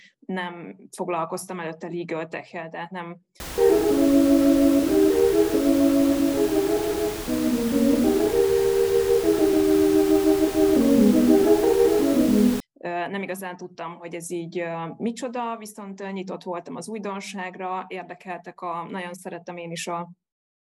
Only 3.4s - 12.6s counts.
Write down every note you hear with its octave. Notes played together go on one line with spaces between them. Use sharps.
G4 A#4
E4 G#4
E4 G#4
C#4 E4
E4
D#4 G4
G4 A#4
E4 G#4
C#4 E4
C#4 E4
E4 G#4
D#4 G4
E4 G#4
E4 G#4
E4 G#4
B3 D#4
A#3
A#3 C#4
B3 D#4
D#4 G4
E4 G#4
G4 A#4
E4 G#4
D#4 G4
D#4 G4
D#4 G4
A#3 C#4
G#3 B3
B3 D#4
D#4 G4
E4 G#4
G4 A#4
E4 G#4
C#4 E4
B3 D#4
G#3 B3